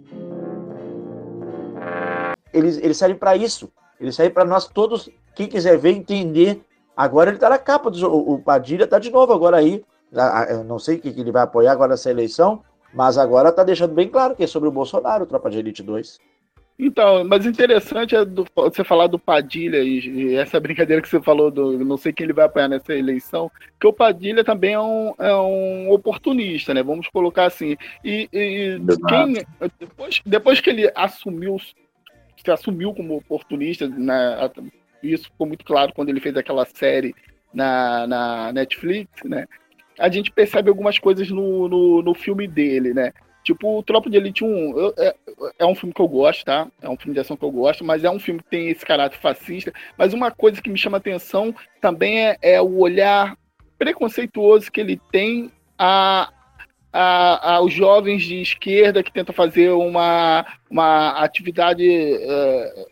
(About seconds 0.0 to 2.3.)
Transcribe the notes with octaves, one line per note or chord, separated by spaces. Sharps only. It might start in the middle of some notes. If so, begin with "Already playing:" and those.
Already playing: C#3
F3 G#3 C4
E2 C#3
F3 G#3 C4
F2 A#2
F3 A#3 D4 F4
F2 A#2
F3 A#3 D4 F4
E2 A#2
G3 A#3 D4
F2 A#2
G3 A#3 D4
D3